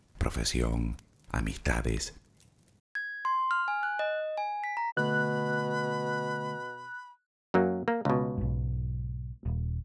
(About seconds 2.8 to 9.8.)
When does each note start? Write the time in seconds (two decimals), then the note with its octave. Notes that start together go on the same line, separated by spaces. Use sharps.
2.95 G#6
3.25 C6
3.51 F6
3.68 G#5
3.83 F#6
3.99 D#5
4.37 G#5
4.64 B6
4.77 A#5
4.97 B2 D3 A3 B5 F#6
7.54 F#2 F#3 A#3
7.88 A#3
8.05 C#2 B2
8.38 B1 G#2
9.45 D#1